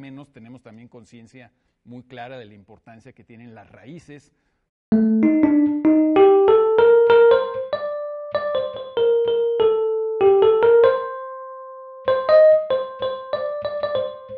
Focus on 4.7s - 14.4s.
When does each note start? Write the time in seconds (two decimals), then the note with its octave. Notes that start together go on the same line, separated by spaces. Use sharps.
4.92 A3
5.23 D#4
5.43 D4
5.85 D#4
6.16 G4
6.48 A4
6.79 A#4
7.10 A#4
7.31 C5
7.73 D5
8.35 D5
8.55 C5
8.76 C5
8.97 A#4
9.28 A#4
9.60 A4
10.21 G4
10.42 A4
10.63 A#4
10.84 C5
12.08 C5
12.29 D#5
12.71 C5
13.02 C5
13.33 D5
13.65 D5
13.83 D5
13.95 C5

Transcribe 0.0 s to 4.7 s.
menos tenemos también conciencia muy clara de la importancia que tienen las raíces